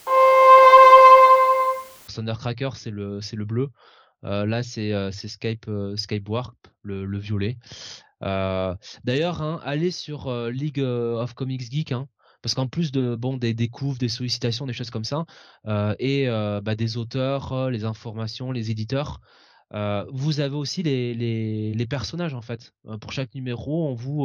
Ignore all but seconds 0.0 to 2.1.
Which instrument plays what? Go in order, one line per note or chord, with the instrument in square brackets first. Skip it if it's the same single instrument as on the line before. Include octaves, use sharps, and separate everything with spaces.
[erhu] C5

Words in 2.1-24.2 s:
Thundercracker, c'est le c'est le bleu. Euh, là, c'est euh, Skype Skype Warp, le, le violet. D'ailleurs, hein, allez sur League of Comics Geek. Hein, parce qu'en plus de bon des découves, des sollicitations, des choses comme ça, et bah, des auteurs, les informations, les éditeurs, euh, vous avez aussi les, les, les, personnages en fait. Euh, pour chaque numéro, on vous